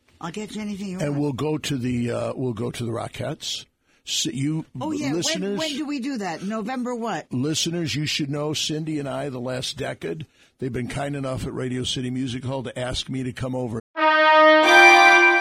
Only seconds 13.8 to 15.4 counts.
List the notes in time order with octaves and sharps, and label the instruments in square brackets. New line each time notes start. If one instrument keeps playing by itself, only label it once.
[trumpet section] D#4
[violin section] F4 B5 D6 [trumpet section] G5